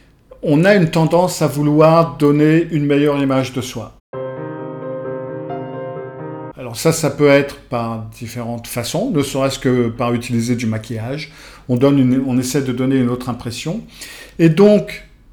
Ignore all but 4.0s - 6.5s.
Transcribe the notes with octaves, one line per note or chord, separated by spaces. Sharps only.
C3 C5
D#3
C3
C4
C3
D#3
C3 F5
C4
C3
D#3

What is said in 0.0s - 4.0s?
on a une tendance à vouloir donner une meilleure image de soi.